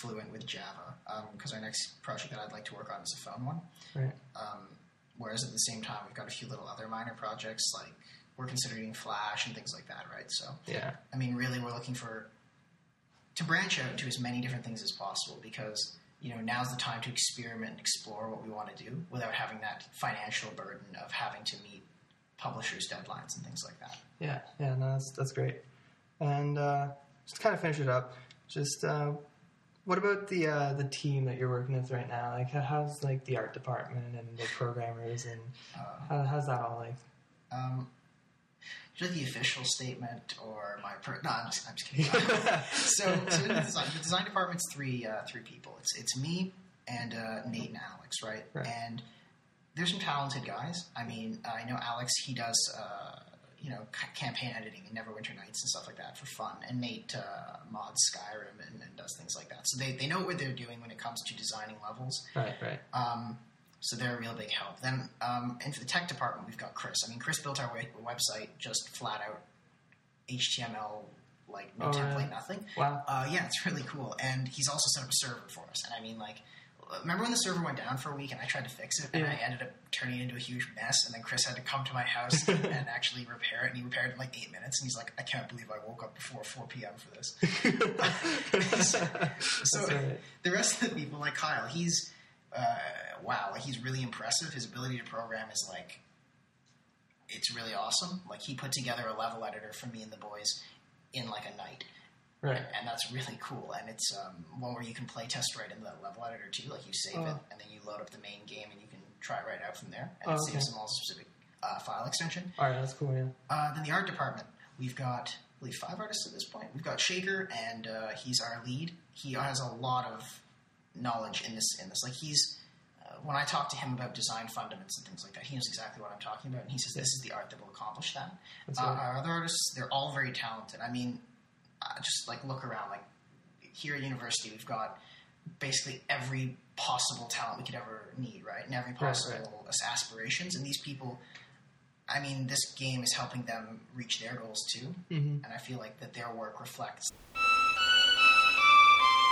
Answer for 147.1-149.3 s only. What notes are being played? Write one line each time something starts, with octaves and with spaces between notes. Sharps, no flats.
E6
F#6
E6
D6
C6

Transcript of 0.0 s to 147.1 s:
fluent with Java because our next project that I'd like to work on is a phone one. Right. Um, whereas at the same time, we've got a few little other minor projects like we're considering Flash and things like that, right? So Yeah. I mean, really, we're looking for to branch out to as many different things as possible because you know now's the time to experiment and explore what we want to do without having that financial burden of having to meet publishers' deadlines and things like that. Yeah. Yeah. No, that's that's great. And uh, just to kind of finish it up, just uh, what about the uh, the team that you're working with right now? Like, how's like the art department and the programmers and Uh, how, how's that all like? um, should the official statement or my per- no? I'm just, I'm just kidding. so, so the design, the design department's three uh, three people. It's it's me and uh, Nate and Alex, right? Right. And there's some talented guys. I mean, I know Alex. He does uh, you know c- campaign editing and Neverwinter Nights and stuff like that for fun. And Nate uh, mods Skyrim and, and does things like that. So they they know what they're doing when it comes to designing levels. Right. Right. Um, so they're a real big help. Then, um, and for the tech department, we've got Chris. I mean, Chris built our we- website just flat out HTML, like no Oh, template, nothing. Wow. Uh, yeah, it's really cool. And he's also set up a server for us. And I mean, like, remember when the server went down for a week and I tried to fix it and Yeah. I ended up turning it into a huge mess. And then Chris had to come to my house and actually repair it. And he repaired it in like eight minutes. And he's like, I can't believe I woke up before 4 p.m. for this. so right. the rest of the people, like Kyle, he's uh, wow, like he's really impressive. His ability to program is like it's really awesome. Like he put together a level editor for me and the boys in like a night, Right. and that's really cool. And it's um, one where you can play test right into that level editor too. Like you save Oh. it, and then you load up the main game, and you can try it right out from there. And Oh, it okay. saves them all specific uh, file extension. All right. That's cool. Yeah. Uh, then the art department, we've got I believe five artists at this point. We've got Shaker, and uh, he's our lead. He has a lot of knowledge in this. In this, like he's uh, when I talk to him about design fundamentals and things like that, he knows exactly what I'm talking about, and he says this is the art that will accomplish that. Uh, right. our other artists, they're all very talented. I mean, uh, just like look around, like here at university, we've got basically every possible talent we could ever need, right? And every Right, possible aspirations. And these people, I mean, this game is helping them reach their goals too. Mhm. And I feel like that their work reflects